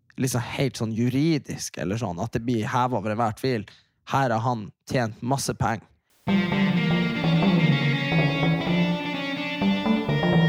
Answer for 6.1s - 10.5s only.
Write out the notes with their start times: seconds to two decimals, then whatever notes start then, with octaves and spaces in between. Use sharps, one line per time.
6.28 F3 G3
6.52 D3 G3
6.65 F3
6.77 E3 A#3
6.91 F3
7.16 D4
7.23 E3 C#4
7.36 D4
7.42 G3
7.47 F3 C#4
7.57 E3 A#3
7.63 D3
7.71 C#3 C#4
7.81 A#3
7.93 C#4
8.12 E3
8.18 D3
8.43 E3
8.61 E4
8.66 F3 D4
9.06 D4
9.14 C#4
9.37 D4
9.62 G3 D4
9.86 A3
10.09 D3 A#4
10.23 F3
10.33 E3